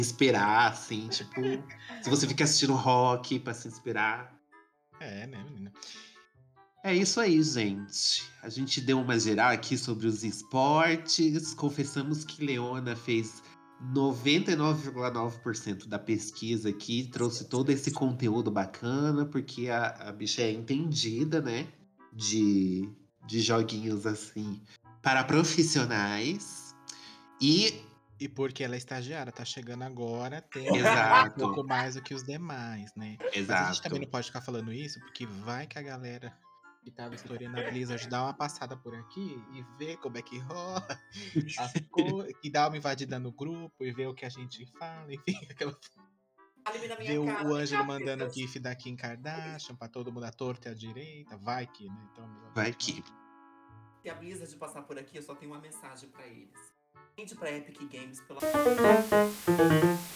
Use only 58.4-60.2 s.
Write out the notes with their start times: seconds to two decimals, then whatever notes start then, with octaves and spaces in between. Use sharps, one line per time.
58.42 D#4
58.54 D4
58.65 B3
58.78 A#3
58.84 G#3
58.89 A3
59.12 G#3
59.47 F3
59.58 E3
59.70 D#3
59.82 F3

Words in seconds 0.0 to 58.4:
inspirar, assim, tipo. Se você fica assistindo rock pra se inspirar. É, né, menina? É isso aí, gente. A gente deu uma geral aqui sobre os esportes. Confessamos que Leona fez 99,9% da pesquisa aqui, trouxe todo esse conteúdo bacana, porque a, a bicha é entendida, né? De, de joguinhos assim para profissionais. E E porque ela é estagiária, tá chegando agora, tem Exato. um pouco mais do que os demais, né? Mas a gente Exato. também não pode ficar falando isso, porque vai que a galera que tava historiando a Blizzard dá uma passada por aqui e vê como é que rola as coisas, e dá uma invadida no grupo e vê o que a gente fala, enfim, aquela Vê o, cara, o minha Ângelo mandando o GIF da Kim Kardashian pra todo mundo à torta e à direita. Vai que, né? Então, vai que. Se a Blizzard passar por aqui, eu só tenho uma mensagem pra eles. Vende pra Epic Games, pelo